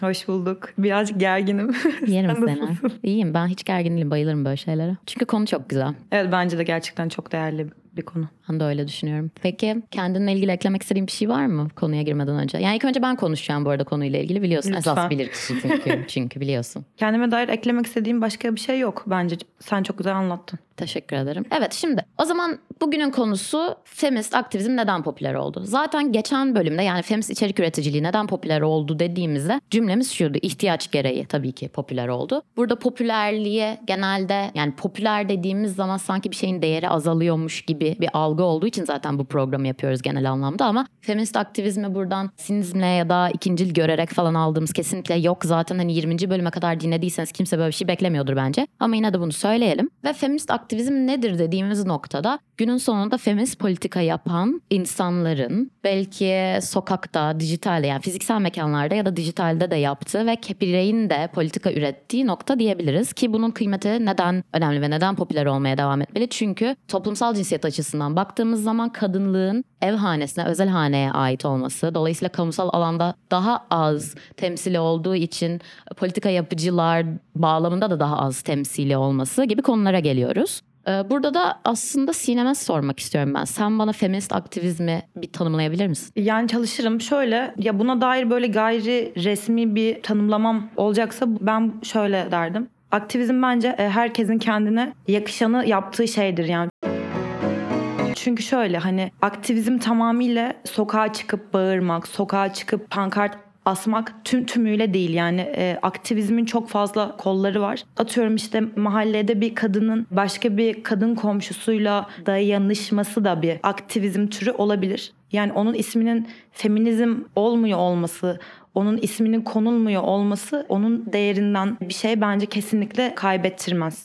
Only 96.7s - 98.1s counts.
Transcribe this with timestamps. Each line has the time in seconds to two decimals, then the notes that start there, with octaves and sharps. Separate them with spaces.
96.83 F#2 E3 A3 C#4 E4
97.11 E2 B2 F#3
97.41 G#2 E3 G#3 C#4
97.70 B2 A3 D#4
97.98 C#3 G#3 B3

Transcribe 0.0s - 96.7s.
Hoş bulduk. Birazcık gerginim. Yerim seni. İyiyim, ben hiç gergin değilim, bayılırım böyle şeylere. Çünkü konu çok güzel. Evet bence de gerçekten çok değerli bir konu. Ben de öyle düşünüyorum. Peki kendinle ilgili eklemek istediğin bir şey var mı konuya girmeden önce? Yani ilk önce ben konuşacağım bu arada konuyla ilgili biliyorsun. Lütfen. Esas bilir kişi çünkü, çünkü biliyorsun. Kendime dair eklemek istediğim başka bir şey yok bence. Sen çok güzel anlattın. Teşekkür ederim. Evet şimdi o zaman bugünün konusu feminist aktivizm neden popüler oldu? Zaten geçen bölümde yani feminist içerik üreticiliği neden popüler oldu dediğimizde cümlemiz şuydu. ihtiyaç gereği tabii ki popüler oldu. Burada popülerliğe genelde yani popüler dediğimiz zaman sanki bir şeyin değeri azalıyormuş gibi bir algı olduğu için zaten bu programı yapıyoruz genel anlamda ama feminist aktivizmi buradan sinizmle ya da ikincil görerek falan aldığımız kesinlikle yok. Zaten hani 20. bölüme kadar dinlediyseniz kimse böyle bir şey beklemiyordur bence. Ama yine de bunu söyleyelim. Ve feminist aktivizm nedir dediğimiz noktada günün sonunda feminist politika yapan insanların belki sokakta, dijitalde yani fiziksel mekanlarda ya da dijitalde de yaptığı ve bireyin de politika ürettiği nokta diyebiliriz. Ki bunun kıymeti neden önemli ve neden popüler olmaya devam etmeli? Çünkü toplumsal cinsiyet açısından baktığımız zaman kadınlığın ev hanesine, özel haneye ait olması, dolayısıyla kamusal alanda daha az temsili olduğu için politika yapıcılar bağlamında da daha az temsili olması gibi konulara geliyoruz. Ee, Burada da aslında Sinem'e sormak istiyorum ben. Sen bana feminist aktivizmi bir tanımlayabilir misin? Yani çalışırım. Şöyle ya buna dair böyle gayri resmi bir tanımlamam olacaksa ben şöyle derdim. Aktivizm bence e, herkesin kendine yakışanı yaptığı şeydir yani.